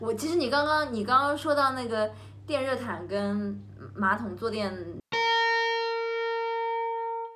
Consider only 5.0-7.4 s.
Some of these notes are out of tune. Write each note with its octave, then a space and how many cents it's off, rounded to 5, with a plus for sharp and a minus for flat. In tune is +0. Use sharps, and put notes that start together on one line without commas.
A#4 -25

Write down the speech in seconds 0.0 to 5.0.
我其实你刚刚你刚刚说到那个电热毯跟马桶坐垫